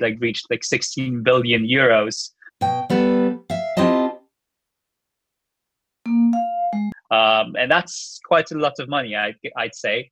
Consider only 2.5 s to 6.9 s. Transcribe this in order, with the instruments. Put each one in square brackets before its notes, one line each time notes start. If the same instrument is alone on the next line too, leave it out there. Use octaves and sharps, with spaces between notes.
[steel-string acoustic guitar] B2 G5
G3 B3 A4 B4
E5 F5
C4 E4 F4 G4 D#5 A5
[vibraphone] A#3
F5
G#3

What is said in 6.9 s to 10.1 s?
Um, and that's quite a lot of money I, i'd say.